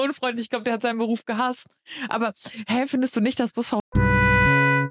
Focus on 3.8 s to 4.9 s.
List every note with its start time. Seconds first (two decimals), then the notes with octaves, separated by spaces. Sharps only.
3.95 B1 G2 B4
4.46 C#3